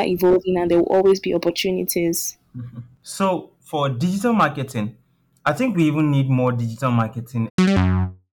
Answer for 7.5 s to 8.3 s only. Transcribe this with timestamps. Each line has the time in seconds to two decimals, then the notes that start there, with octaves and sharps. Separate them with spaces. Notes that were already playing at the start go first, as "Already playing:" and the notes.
7.58 F#3
7.67 G3
7.76 F#2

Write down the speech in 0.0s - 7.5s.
evolving and there will always be opportunities. Mm-hmm. So for digital marketing, I think we even need more digital marketing